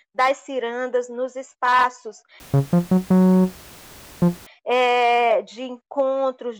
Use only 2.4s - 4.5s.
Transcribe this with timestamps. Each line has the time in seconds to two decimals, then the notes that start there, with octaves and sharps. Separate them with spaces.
2.54 C#3
2.73 F3
2.91 F#3
3.10 F#3
4.22 F3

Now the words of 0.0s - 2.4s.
das cirandas nos espaços